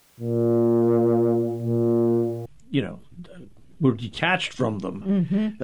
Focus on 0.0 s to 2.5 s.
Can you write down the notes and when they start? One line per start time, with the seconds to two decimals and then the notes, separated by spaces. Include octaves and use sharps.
0.20 A#2
1.62 A#2